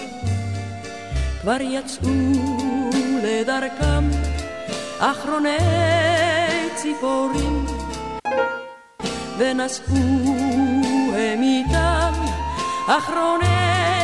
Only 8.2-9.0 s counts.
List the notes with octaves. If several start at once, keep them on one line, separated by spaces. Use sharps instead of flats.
G#5
C5
A#4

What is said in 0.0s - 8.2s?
כבר יצאו לדרכם אחרוני ציפורים